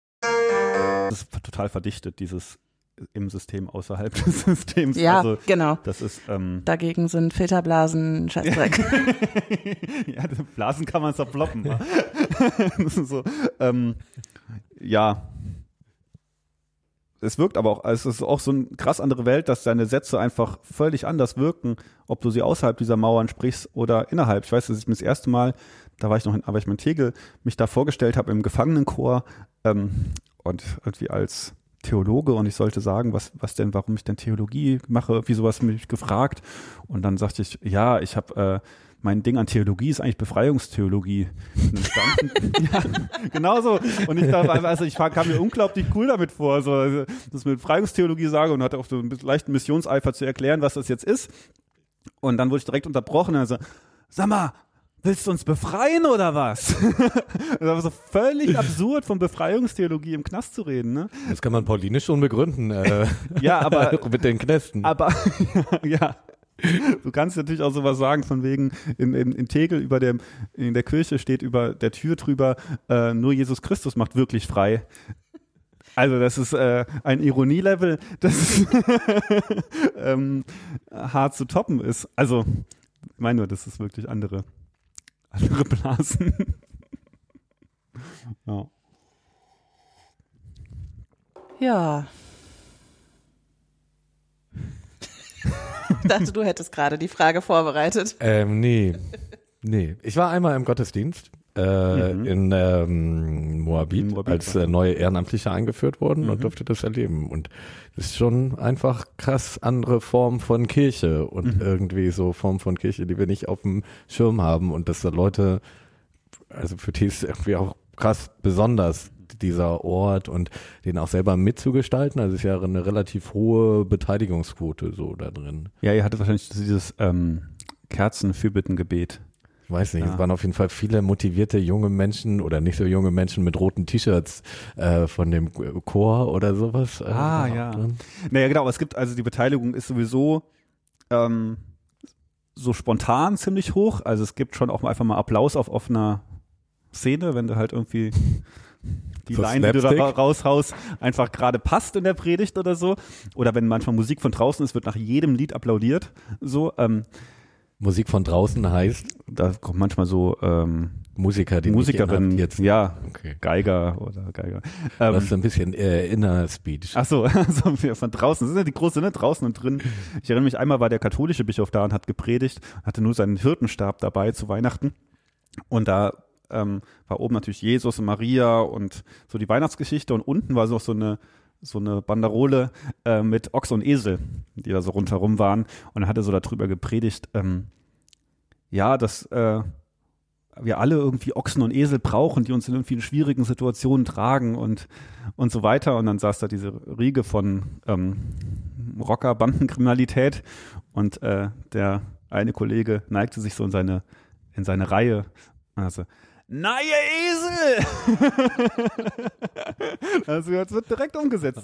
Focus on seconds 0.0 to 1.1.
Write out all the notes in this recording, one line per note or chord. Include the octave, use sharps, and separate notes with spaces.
A#3 A#4
G3
G2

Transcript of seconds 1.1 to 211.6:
es total verdichtet, dieses im System außerhalb des Systems. Ja, also, genau. Das ist ähm, dagegen sind Filterblasen Scheißdreck. ja, Blasen kann man zerploppen. so, ähm, ja. Es wirkt aber auch, es ist auch so eine krass andere Welt, dass deine Sätze einfach völlig anders wirken, ob du sie außerhalb dieser Mauern sprichst oder innerhalb. Ich weiß, dass ich mir das erste Mal, da war ich noch in, aber ich mein Tegel, mich da vorgestellt habe im Gefangenenchor ähm, und irgendwie als Theologe und ich sollte sagen, was, was denn, warum ich denn Theologie mache, wie sowas mich gefragt. Und dann sagte ich, ja, ich habe äh, mein Ding an Theologie ist eigentlich Befreiungstheologie. ja, genau so. Und ich dachte, also ich kam mir unglaublich cool damit vor, so also, das mit Befreiungstheologie sage und hatte auch so einen leichten Missionseifer zu erklären, was das jetzt ist. Und dann wurde ich direkt unterbrochen. Also, sag mal, willst du uns befreien oder was? das war so völlig absurd, von Befreiungstheologie im Knast zu reden. Ne? Das kann man paulinisch schon begründen. Äh, ja, aber mit den Knästen. Aber ja. Du kannst natürlich auch sowas sagen, von wegen in, in, in Tegel über dem, in der Kirche steht über der Tür drüber, äh, nur Jesus Christus macht wirklich frei. Also das ist äh, ein Ironielevel, das ähm, hart zu toppen ist. Also ich meine nur, das ist wirklich andere andere Blasen. ja. Ja. Ich dachte, du hättest gerade die Frage vorbereitet. Ähm, nee. Nee. Ich war einmal im Gottesdienst äh, mhm. in ähm, Moabit, Moabit als äh, neue Ehrenamtliche eingeführt wurden mhm. und durfte das erleben. Und das ist schon einfach krass andere Form von Kirche und mhm. irgendwie so Form von Kirche, die wir nicht auf dem Schirm haben und dass da Leute, also für die ist irgendwie auch krass besonders dieser Ort und den auch selber mitzugestalten. Also es ist ja eine relativ hohe Beteiligungsquote so da drin. Ja, ihr hattet wahrscheinlich dieses ähm, Kerzenfürbittengebet weiß nicht, ja. es waren auf jeden Fall viele motivierte junge Menschen oder nicht so junge Menschen mit roten T-Shirts äh, von dem Chor oder sowas. Äh, ah, ja. Drin. Naja, genau, aber es gibt, also die Beteiligung ist sowieso ähm, so spontan ziemlich hoch. Also es gibt schon auch einfach mal Applaus auf offener Szene, wenn du halt irgendwie die so Line, die du da raushaust, einfach gerade passt in der Predigt oder so. Oder wenn manchmal Musik von draußen ist, wird nach jedem Lied applaudiert. So, ähm, Musik von draußen heißt? Da kommt manchmal so ähm, Musiker, die Musikerin, jetzt ja, okay. Geiger oder Geiger. Ähm, das ist ein bisschen äh, Inner Speech. Ach so, also von draußen. Das sind ja die große, ne? Draußen und drin. Ich erinnere mich, einmal war der katholische Bischof da und hat gepredigt, hatte nur seinen Hirtenstab dabei zu Weihnachten. Und da ähm, war oben natürlich Jesus und Maria und so die Weihnachtsgeschichte und unten war so so eine so eine Banderole äh, mit Ochs und Esel, die da so rundherum waren. Und er so darüber gepredigt, ähm, ja, dass äh, wir alle irgendwie Ochsen und Esel brauchen, die uns in irgendwie schwierigen Situationen tragen und, und so weiter. Und dann saß da diese Riege von ähm, Rocker-Bandenkriminalität und äh, der eine Kollege neigte sich so in seine, in seine Reihe. Also, Na, ihr Esel! also, das wird direkt umgesetzt.